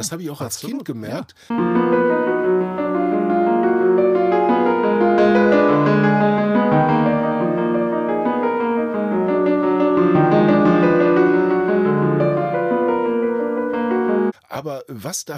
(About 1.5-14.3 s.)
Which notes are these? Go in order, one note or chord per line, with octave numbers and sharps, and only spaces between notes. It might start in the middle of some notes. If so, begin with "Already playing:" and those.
Already playing: A#3
F3
B3
B4
D#4
F#4
F#3
F#3
D4
F4
G#3
F4
A#3
F#4
F#3
D5
F4
G#4
B3
A#4
G#3
F4
G#3
B4
D4
D3
G#3
G#4
G#3
G#3
B3
D#3
A#3
D5
D#4
F3
A#3
D5
D#4
G#4
B3
A#4
A#3
D#4
G#3
F#3
D4
D4
F#3
D4
F3
D#3
G#3
D4
F3
B4
D4
F#4
F#3
F#4
G#3
D3
F3
D5
F4
B4
B3
A#4
A#3
B4
D4
B4
A#3
F#4
G#3